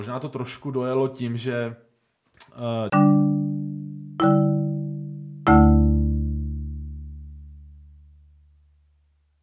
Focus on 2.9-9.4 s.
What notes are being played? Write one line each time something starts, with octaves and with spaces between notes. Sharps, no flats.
D3 G3 D4
D3 G3 E4
D2 D3 A3 E4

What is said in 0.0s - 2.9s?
možná to trošku dojelo tím, že eh,